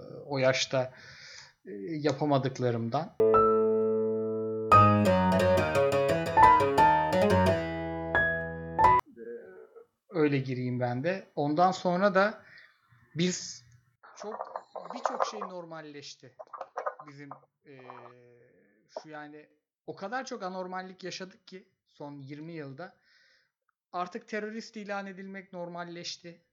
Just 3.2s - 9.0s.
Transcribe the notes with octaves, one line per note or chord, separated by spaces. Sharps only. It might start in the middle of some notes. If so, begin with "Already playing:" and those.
Already playing: A2 A3
E6
G#2 G#3 D#6
F#2 F#3
E3
F#2 F#3
D#2 D#3
C#3
C#3
E2 E3
E2 E3
A5
D#2 D#3 B5
C#3
D#2 D#3 A5
F#3
G#3
F#2 F#3
E2 E3
G#6
A5
B2 B5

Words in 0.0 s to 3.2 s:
o yaşta e, yapamadıklarımdan.